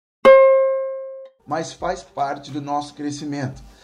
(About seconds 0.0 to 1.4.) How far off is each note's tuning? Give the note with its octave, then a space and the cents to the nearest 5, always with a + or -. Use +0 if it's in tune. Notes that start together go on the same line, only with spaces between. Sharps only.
C5 +35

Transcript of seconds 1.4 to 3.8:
Mas faz parte do nosso crescimento.